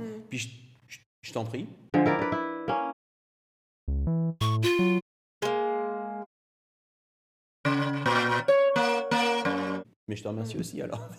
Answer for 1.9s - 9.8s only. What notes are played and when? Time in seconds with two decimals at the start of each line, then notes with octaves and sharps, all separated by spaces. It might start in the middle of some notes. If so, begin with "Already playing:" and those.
1.94 D3 F3 G#3
2.06 E4 A#4 D5
2.19 B4 D5
2.32 E4
2.68 A#3 C#4
3.88 C#2
4.07 E3
4.41 A2 C#6
4.63 F4
4.79 F#3
5.42 G#3 A#3
7.65 C#3
8.06 A#2
8.48 C#5
8.76 A#3
9.11 A#3
9.45 F#2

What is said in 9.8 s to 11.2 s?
mais je te remercie Mm. aussi alors.